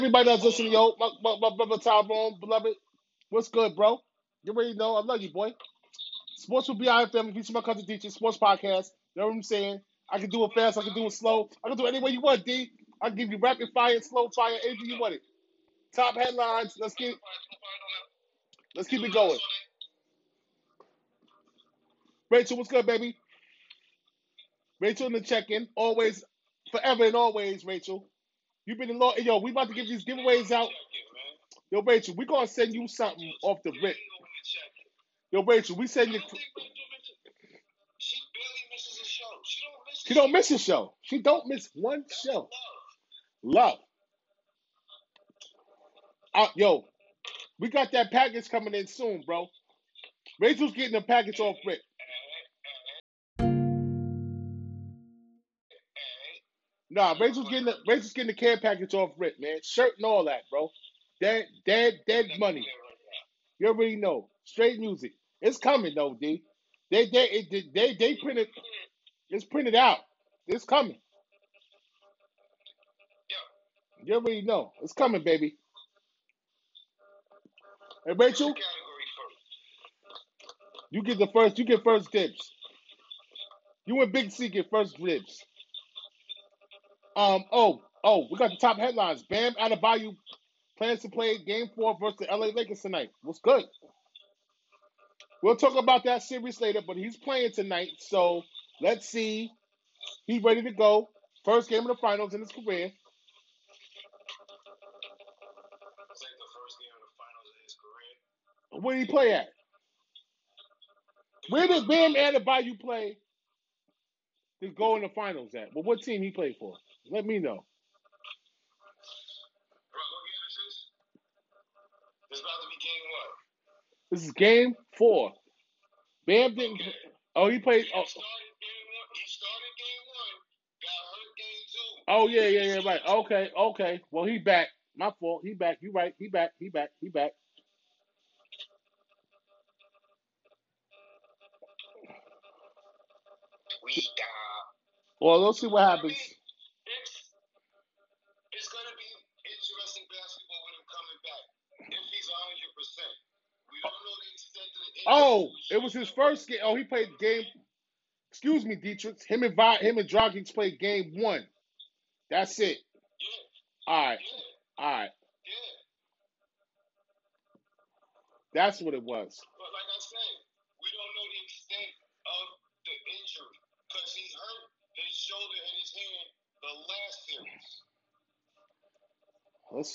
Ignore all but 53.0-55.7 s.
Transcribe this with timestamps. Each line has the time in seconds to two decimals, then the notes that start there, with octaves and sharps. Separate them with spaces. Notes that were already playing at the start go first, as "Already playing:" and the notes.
53.39 G2 C#3 A#3 F4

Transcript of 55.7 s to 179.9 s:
Nah, Rachel's getting the Rachel's getting the care package off Rick, man. Shirt and all that, bro. Dead, dead, dead money. You already know. Straight music. It's coming though, D. They they it, they they printed. It's printed out. It's coming. You already know. It's coming, baby. Hey, Rachel, you get the first. You get first dibs. You and Big C get first dibs. Um. Oh. Oh. We got the top headlines. Bam Adebayo plans to play Game Four versus the LA Lakers tonight. What's good? We'll talk about that series later, but he's playing tonight, so let's see. He's ready to go. First game of the finals in his career. It's like the first game of the finals of his career. Where did he play at? Where did Bam Adebayo play to go in the finals at? Well, what team he played for? Let me know. Bro, what game is this? It's about to be game what? This is game four. Bam didn't. Oh, he played. He Oh, started game one. He started game one. Got hurt game two. oh yeah, yeah, yeah. Right. Okay, okay. Well, he back. My fault. He back. You right. He back. He back. He back. Got. Well, let's see what I happens. mean, it's it's gonna be interesting basketball with him coming back. If he's hundred percent, we don't know the extent of the. Oh, it was his first game. Oh, he played game. Excuse me, Dietrich. Him and Vi, him and Dragic played game one. That's it. Yeah, All right. yeah, All right. yeah. That's what it was. Let's